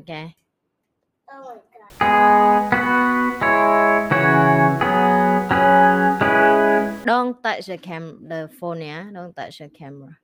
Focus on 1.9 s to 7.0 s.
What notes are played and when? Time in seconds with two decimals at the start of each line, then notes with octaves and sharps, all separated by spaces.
2.01 G#3 B3 G#4
2.72 B3 F#4 B4
3.41 G#3 E4 C#5
4.11 C#3 E3 C#4 F#4 C#5
4.81 F#3 B3 G#4
5.51 F#3 C#4 G#4 B4
6.21 G#3 C#4 E4 G#4 B4